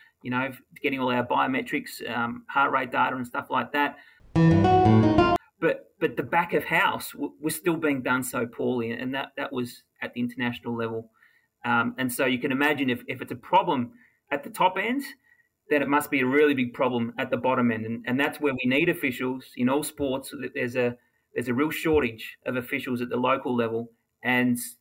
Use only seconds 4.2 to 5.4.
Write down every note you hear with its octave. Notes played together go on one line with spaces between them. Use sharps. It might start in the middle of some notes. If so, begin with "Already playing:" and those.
E3
G2
F#4
A2
D#4
F4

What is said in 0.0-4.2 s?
you know, getting all our biometrics, um, heart rate data, and stuff like that.